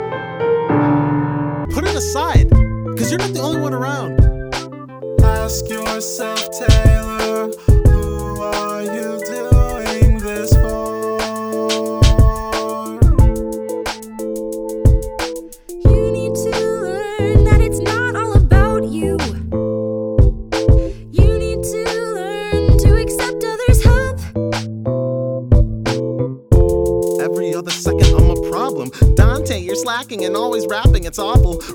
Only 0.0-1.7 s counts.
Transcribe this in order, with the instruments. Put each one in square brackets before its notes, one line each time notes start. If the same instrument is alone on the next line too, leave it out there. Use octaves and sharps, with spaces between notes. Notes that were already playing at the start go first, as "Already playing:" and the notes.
Already playing: [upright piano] E1 G4 A4
C5
A#4
E1 D2 D3 A4